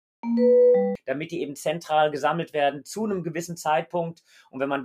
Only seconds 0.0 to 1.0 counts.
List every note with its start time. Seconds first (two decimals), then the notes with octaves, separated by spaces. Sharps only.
0.23 A#3
0.37 B4
0.74 G3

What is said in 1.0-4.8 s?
damit die eben zentral gesammelt werden zu einem gewissen Zeitpunkt. Und wenn man